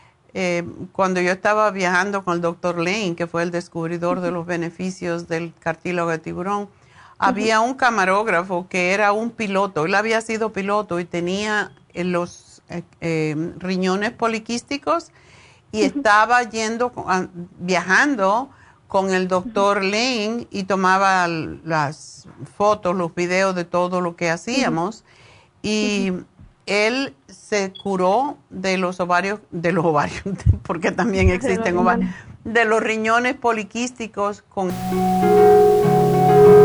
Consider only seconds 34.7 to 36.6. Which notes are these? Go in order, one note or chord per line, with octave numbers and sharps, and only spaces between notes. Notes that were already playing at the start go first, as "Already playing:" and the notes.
Already playing: B2 F#3
F#4
B2 G#3 F4 G#4
F#4 A#4
C#3 F3 G#3 F#4
F#4
F4 G#4
A#2 F#3 F#4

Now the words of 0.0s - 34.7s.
eh, cuando yo estaba viajando con el doctor Lane, que fue el descubridor de los beneficios del cartílago de tiburón, había un camarógrafo que era un piloto. Él había sido piloto y tenía eh, los eh, riñones poliquísticos y estaba yendo, viajando con el doctor Lane y tomaba las fotos, los videos de todo lo que hacíamos. Y él se curó de los ovarios, de los ovarios, porque también existen ovarios, de los riñones poliquísticos con